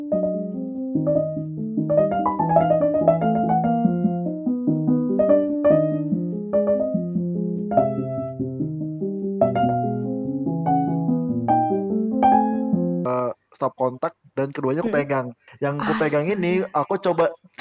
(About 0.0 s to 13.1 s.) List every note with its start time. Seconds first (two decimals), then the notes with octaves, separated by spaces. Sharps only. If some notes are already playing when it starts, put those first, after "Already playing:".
Already playing: D4
0.12 F#3 D#5
0.23 D#5
0.33 G#3
0.54 C4
0.75 C4
0.95 D#3
1.07 D5
1.15 D#3 D#5
1.36 D#3
1.57 A3
1.77 D#3
1.90 D5
1.97 G3 D#5
2.11 F5
2.18 D#4
2.26 B5
2.39 E3 A5
2.49 G#5
2.56 E5
2.59 D#4 F5
2.70 D#5
2.80 D4 D5
2.94 D#5
3.01 E3
3.08 E5
3.21 A3 F5
3.35 F5
3.43 E3
3.49 F#5
3.64 A#3 F5
3.84 F3
4.04 F3
4.25 D#4
4.46 B3
4.67 D#3
4.87 B3
5.08 G3
5.19 D#5
5.28 D4 D5
5.49 D4
5.64 D5
5.70 D#3 D#5
5.91 D4
6.12 F3
6.32 G#3
6.53 G#3 D5
6.67 D5
6.74 C4
6.80 D#5
6.94 F3
7.15 F3
7.35 G#3
7.56 G#3
7.71 F5
7.76 C3 E5
7.97 C3
8.17 C3
8.39 C3
8.60 D#3
8.80 D#4
9.00 G3
9.22 G3
9.41 B2 E5
9.55 F5
9.63 B2
9.69 F5
9.83 G#3
10.04 C4
10.24 C#3
10.46 E3
10.66 C#3 F#5
10.87 E3
11.08 B3
11.28 A#2
11.48 D#4 G5
11.70 G3
11.90 A3
12.11 C4
12.23 G5
12.31 A3 G#5
12.52 C4
12.73 F3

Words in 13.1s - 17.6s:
stop kontak dan keduanya aku pegang. Yang aku pegang ini aku coba